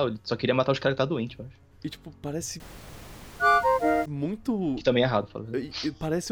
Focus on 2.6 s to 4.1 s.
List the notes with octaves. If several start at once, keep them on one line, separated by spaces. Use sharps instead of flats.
G#4 F5 D6 F#6
C5 A#5
D#4 A#4 F5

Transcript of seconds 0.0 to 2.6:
ele só queria matar os caras que tá doentes, eu acho. E tipo, parece